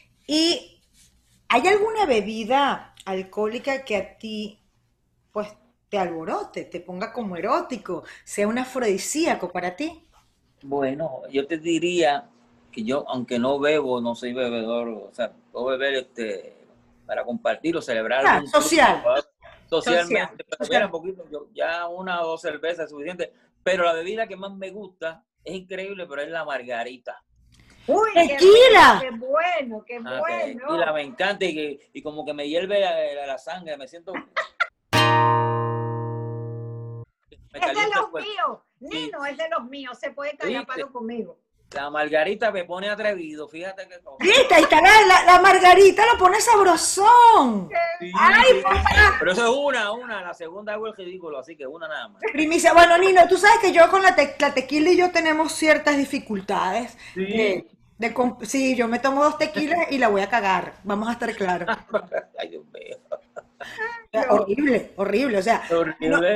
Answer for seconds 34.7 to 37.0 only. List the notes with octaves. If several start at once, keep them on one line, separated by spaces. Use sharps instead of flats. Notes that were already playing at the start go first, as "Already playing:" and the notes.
A#2 D#4 D#5 A#5 C6